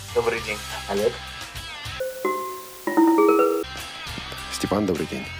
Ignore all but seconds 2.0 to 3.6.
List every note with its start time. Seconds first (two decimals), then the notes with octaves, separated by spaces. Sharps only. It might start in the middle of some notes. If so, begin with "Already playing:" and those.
Already playing: C5
2.25 F#4
2.87 F4
2.97 E4
3.08 E4
3.18 G#4
3.29 A#4
3.39 B4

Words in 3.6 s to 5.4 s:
Степан, добрый день.